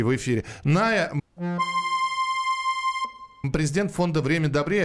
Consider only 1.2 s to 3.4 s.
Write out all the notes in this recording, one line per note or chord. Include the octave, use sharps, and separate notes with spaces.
F3
C6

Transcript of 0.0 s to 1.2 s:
в эфире. Ная,